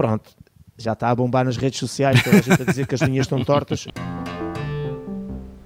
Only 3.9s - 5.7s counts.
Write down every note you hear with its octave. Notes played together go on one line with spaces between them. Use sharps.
F2 B2
B3
F2
E4
D3
C2
C3
G3
C2